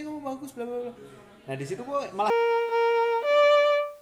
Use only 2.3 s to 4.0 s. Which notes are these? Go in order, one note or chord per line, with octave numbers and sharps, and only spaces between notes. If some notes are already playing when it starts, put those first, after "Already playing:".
Already playing: A#4
A#4
D5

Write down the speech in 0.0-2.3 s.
kamu bagus, bla bla bla. Nah di situ gue malah